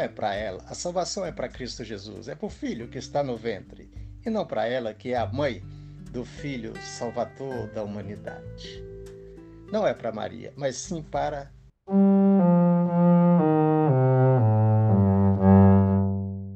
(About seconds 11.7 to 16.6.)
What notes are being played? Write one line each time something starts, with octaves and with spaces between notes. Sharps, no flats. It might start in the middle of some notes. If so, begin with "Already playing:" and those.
G3
F3
F3
D#3
C3
A2
G2
G2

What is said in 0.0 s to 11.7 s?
é para ela. A salvação é para Cristo Jesus, é para o filho que está no ventre, e não para ela, que é a mãe do filho salvador da humanidade. Não é para Maria, mas sim para